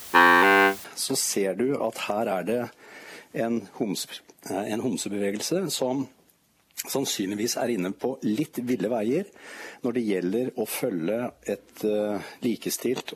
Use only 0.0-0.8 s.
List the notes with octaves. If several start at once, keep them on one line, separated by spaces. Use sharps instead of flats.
F2
G2